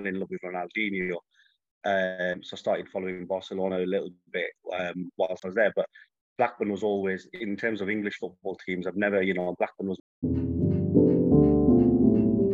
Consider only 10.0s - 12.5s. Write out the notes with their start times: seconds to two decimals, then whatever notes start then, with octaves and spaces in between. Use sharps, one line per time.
10.22 F1 E2 B2
10.58 G2 D3 F3
10.94 C3 F3 B3 D4 A4
11.31 D2 D3 G3
11.66 E2 B2 A3 C4 F4
12.02 B1 A2 G3
12.39 G3